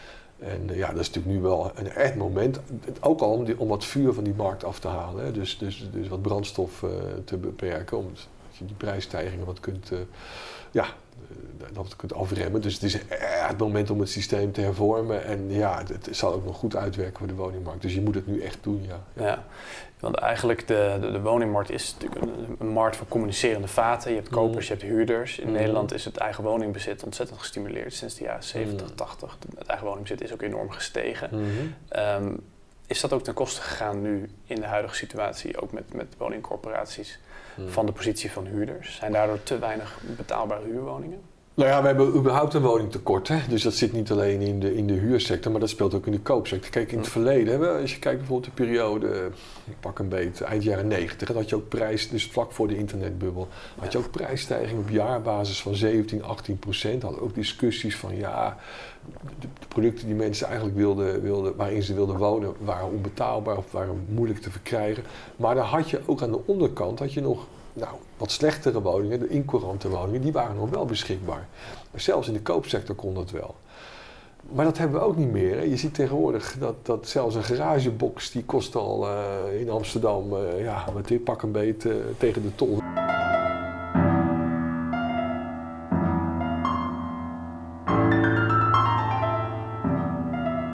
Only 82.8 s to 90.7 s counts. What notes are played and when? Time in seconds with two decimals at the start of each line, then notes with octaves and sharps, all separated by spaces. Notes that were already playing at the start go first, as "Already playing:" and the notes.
Already playing: F1 F2
82.97 E5
83.09 F5
83.21 F5
83.33 E5
83.95 E2 C3 E3 G3
84.93 F5
85.09 F5
85.18 E5
85.91 F1 E2 E3
86.41 F5
86.65 C6
87.87 A1 A2 E3 G3 C6
88.12 A6
88.24 G6
88.36 F6
88.50 E6
88.61 E6
88.74 C6
88.86 A#5
88.98 A5
89.11 G5
89.22 E5
89.84 E2 C3 G3
90.33 F5
90.46 E5